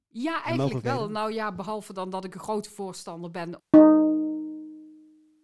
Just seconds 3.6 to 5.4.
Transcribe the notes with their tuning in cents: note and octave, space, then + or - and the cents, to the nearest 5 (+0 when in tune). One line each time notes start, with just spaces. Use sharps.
D#4 -10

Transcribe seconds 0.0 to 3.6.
Ja, eigenlijk wel. Nou ja, behalve dan dat ik een grote voorstander ben